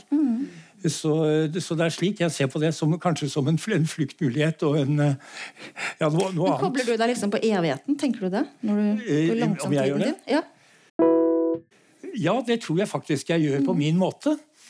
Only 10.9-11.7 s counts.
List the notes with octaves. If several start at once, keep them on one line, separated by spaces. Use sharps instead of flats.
E4 F#4 B4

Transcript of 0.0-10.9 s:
Mm. Så, så, det er slik jeg ser på det, som, kanskje som en, en fluktmulighet og en ja, noe, noe annet. Kobler du deg liksom på evigheten, tenker du det? Når du går eh, langsomt Om jeg gjør det? Ja.